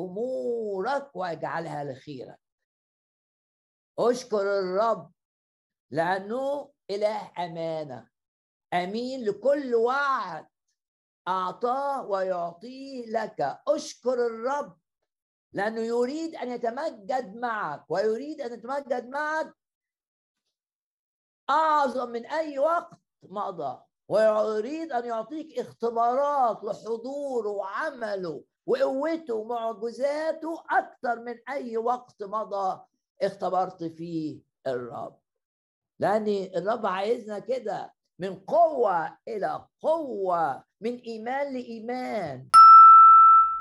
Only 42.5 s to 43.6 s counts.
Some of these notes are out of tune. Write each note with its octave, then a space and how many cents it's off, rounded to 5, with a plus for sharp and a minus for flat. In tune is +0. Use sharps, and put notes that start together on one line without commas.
E6 +10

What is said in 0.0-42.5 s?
أمورك ويجعلها لخيرك. أشكر الرب لأنه إله أمانة. أمين لكل وعد أعطاه ويعطيه لك. أشكر الرب لأنه يريد أن يتمجد معك ويريد أن يتمجد معك أعظم من أي وقت مضى ويريد أن يعطيك اختبارات لحضوره وعمله وقوته ومعجزاته أكثر من أي وقت مضى اختبرت فيه الرب. لأن الرب عايزنا كده من قوة إلى قوة من إيمان لإيمان